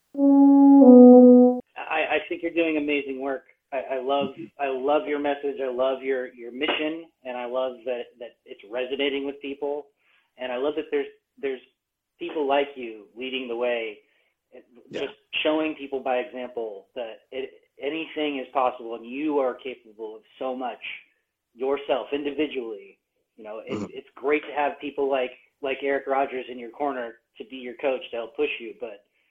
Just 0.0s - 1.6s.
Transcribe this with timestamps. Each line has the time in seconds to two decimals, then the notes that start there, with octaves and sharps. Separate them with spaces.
0.17 C#4
0.82 B3
1.15 B3